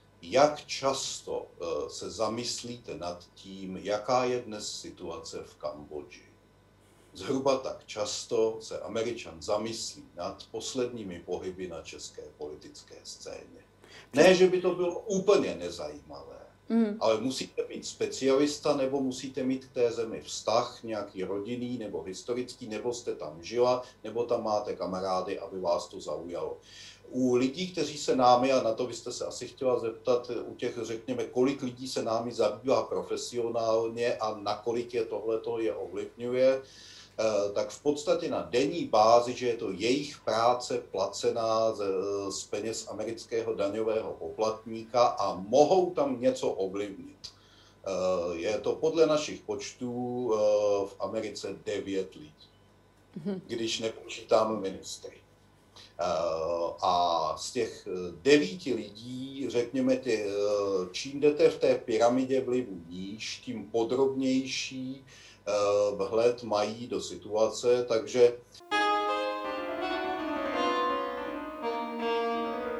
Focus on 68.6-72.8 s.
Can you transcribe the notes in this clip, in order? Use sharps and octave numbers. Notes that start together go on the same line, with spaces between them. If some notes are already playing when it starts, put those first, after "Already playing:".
Already playing: F4
D#4 G#4
C5
D4 G4
F4
E4
F4
E4 F#4
D4
D4
D#4
D4
C#4
C4
B3 F4
C#4
D4
D#4
A#3 D4
A#3
D#4
C#4
B3
A#3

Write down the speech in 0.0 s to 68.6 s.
jak často eh, se zamyslíte nad tím, jaká je dnes situace v Kambodži? Zhruba tak často se Američan zamyslí nad posledními pohyby na české politické scéně. Ne, že by to bylo úplně nezajímavé, mm. ale musíte být specialista, nebo musíte mít k té zemi vztah, nějaký rodinný nebo historický, nebo jste tam žila, nebo tam máte kamarády, aby vás to zaujalo u lidí, kteří se námi, a na to byste se asi chtěla zeptat, u těch, řekněme, kolik lidí se námi zabývá profesionálně a nakolik je tohleto je ovlivňuje, eh, tak v podstatě na denní bázi, že je to jejich práce placená z, z peněz amerického daňového poplatníka a mohou tam něco ovlivnit. Je to podle našich počtů v Americe 9 lidí, mhm. když nepočítám ministry. A z těch devíti lidí, řekněme, ty, čím jdete v té pyramidě vlivu níž, tím podrobnější vhled mají do situace, takže